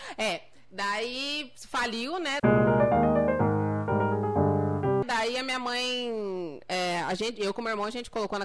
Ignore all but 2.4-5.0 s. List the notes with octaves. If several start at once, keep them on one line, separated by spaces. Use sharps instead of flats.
C2 A#2 G#3 G#4
G#4
A#4
D5
D#2 D#3 G#3 F5
D#5
D5
C5
G#2 D#3 G#3 A#4
G#2 G3 A#4
A#4
G#4
G#4
G2 D3 G#3
C3 G3 G4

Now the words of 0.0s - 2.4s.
É. Daí faliu, né?